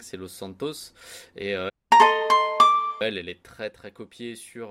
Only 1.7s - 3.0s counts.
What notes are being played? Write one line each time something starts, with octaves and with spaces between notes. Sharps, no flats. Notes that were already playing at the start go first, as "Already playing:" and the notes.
A#5
A4 D#5 C6
C6
D6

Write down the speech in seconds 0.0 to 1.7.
c'est Los Santos. Et euh,